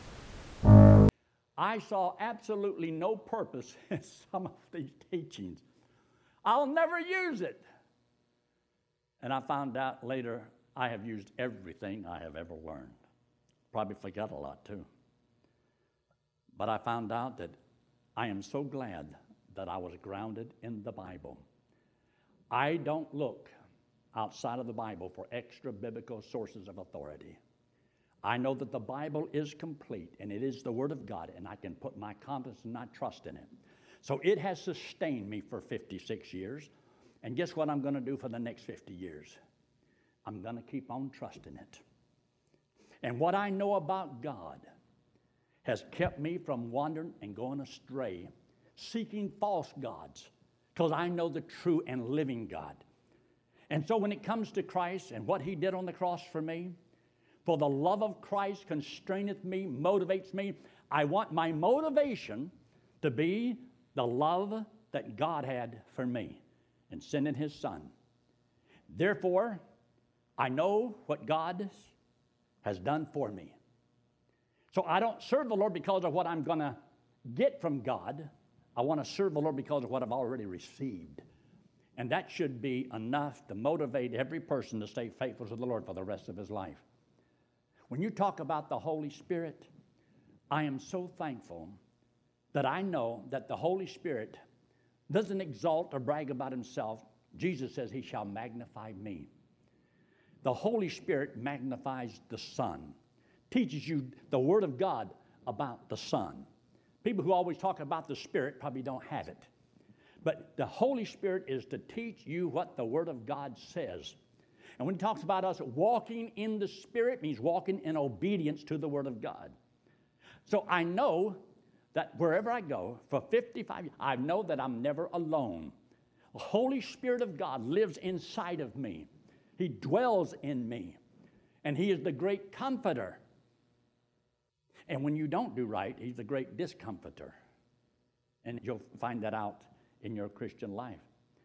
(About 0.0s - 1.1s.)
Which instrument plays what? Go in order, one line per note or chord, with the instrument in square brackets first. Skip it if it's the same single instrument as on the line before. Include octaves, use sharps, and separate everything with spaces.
[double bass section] G#1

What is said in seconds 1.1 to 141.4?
I saw absolutely no purpose in some of these teachings. I'll never use it. And I found out later I have used everything I have ever learned. Probably forgot a lot too. But I found out that I am so glad that I was grounded in the Bible. I don't look outside of the Bible for extra biblical sources of authority. I know that the Bible is complete and it is the Word of God, and I can put my confidence and my trust in it. So it has sustained me for 56 years. And guess what I'm going to do for the next 50 years? I'm going to keep on trusting it. And what I know about God has kept me from wandering and going astray, seeking false gods, because I know the true and living God. And so when it comes to Christ and what He did on the cross for me, for the love of Christ constraineth me, motivates me. I want my motivation to be the love that God had for me in sending His Son. Therefore, I know what God has done for me. So I don't serve the Lord because of what I'm going to get from God. I want to serve the Lord because of what I've already received. And that should be enough to motivate every person to stay faithful to the Lord for the rest of his life. When you talk about the Holy Spirit, I am so thankful that I know that the Holy Spirit doesn't exalt or brag about himself. Jesus says, He shall magnify me. The Holy Spirit magnifies the Son, teaches you the Word of God about the Son. People who always talk about the Spirit probably don't have it. But the Holy Spirit is to teach you what the Word of God says. And when he talks about us walking in the Spirit, means walking in obedience to the Word of God. So I know that wherever I go for 55 years, I know that I'm never alone. The Holy Spirit of God lives inside of me, He dwells in me, and He is the great comforter. And when you don't do right, He's the great discomforter. And you'll find that out in your Christian life.